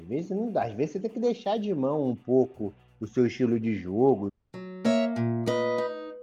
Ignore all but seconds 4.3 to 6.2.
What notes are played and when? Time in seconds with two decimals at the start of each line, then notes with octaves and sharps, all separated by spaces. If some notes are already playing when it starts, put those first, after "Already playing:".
4.54 F#3
4.84 A#3 C#5 E5
5.16 A#2
5.46 A#2 B4 D#5
5.78 D#4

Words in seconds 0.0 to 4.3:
vezes, não, às vezes você tem que deixar de mão um pouco o seu estilo de jogo,